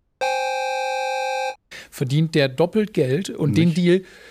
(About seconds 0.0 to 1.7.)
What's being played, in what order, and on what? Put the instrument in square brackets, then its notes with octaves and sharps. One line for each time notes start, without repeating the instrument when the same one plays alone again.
[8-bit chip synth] C5 G5 G#5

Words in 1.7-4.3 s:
Verdient der doppelt Geld und Nicht. den Deal.